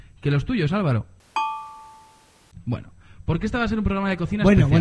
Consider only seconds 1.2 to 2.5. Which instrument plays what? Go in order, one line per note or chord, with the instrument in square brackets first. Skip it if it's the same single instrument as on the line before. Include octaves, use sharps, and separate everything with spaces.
[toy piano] A5 C#6 D6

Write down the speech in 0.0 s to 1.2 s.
que los tuyos, Álvaro.